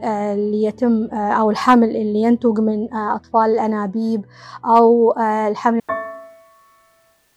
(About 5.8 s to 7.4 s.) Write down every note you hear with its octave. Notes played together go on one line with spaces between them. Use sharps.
E5 C#6 A6